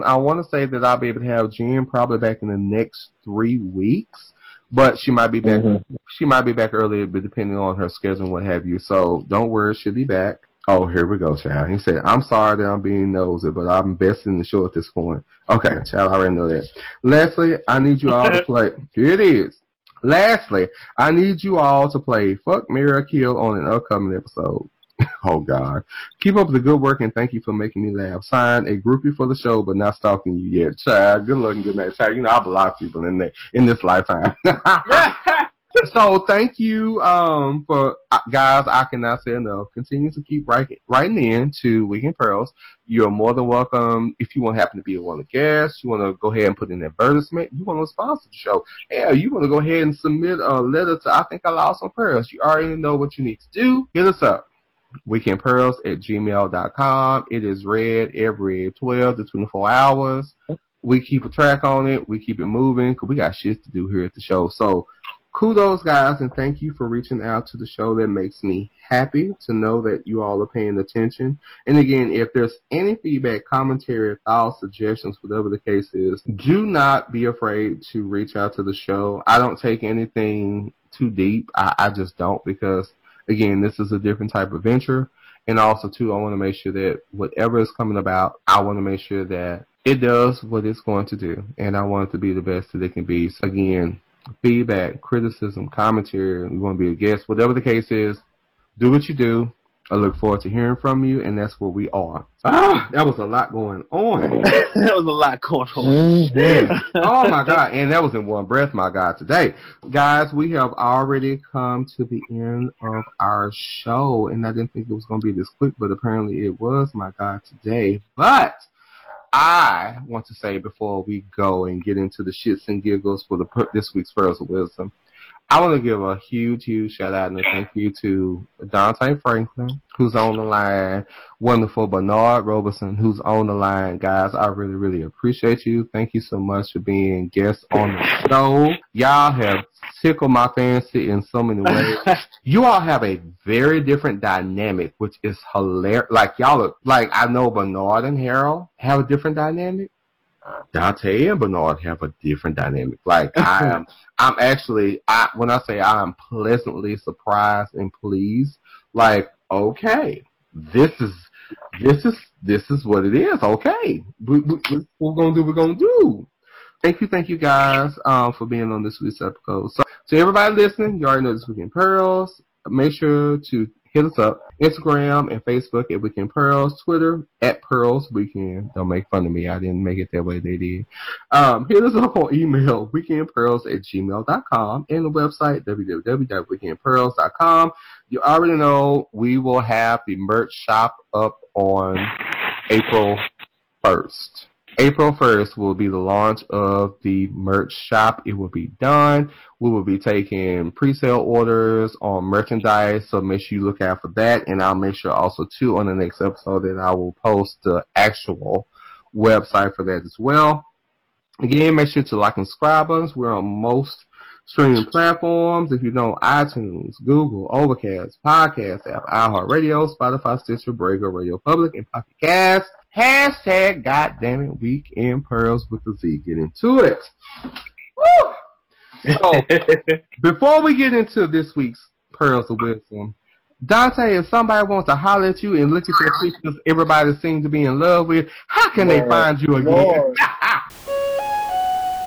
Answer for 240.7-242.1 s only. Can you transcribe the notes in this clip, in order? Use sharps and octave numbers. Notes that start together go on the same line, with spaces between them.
C#5
G#5
F#5